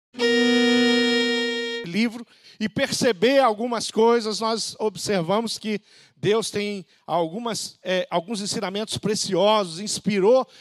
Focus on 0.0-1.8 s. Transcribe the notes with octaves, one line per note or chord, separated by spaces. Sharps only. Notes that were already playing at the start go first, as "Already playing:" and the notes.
B3 A#4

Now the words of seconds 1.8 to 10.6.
livro e perceber algumas coisas, nós observamos que Deus tem algumas, é, alguns ensinamentos preciosos, inspirou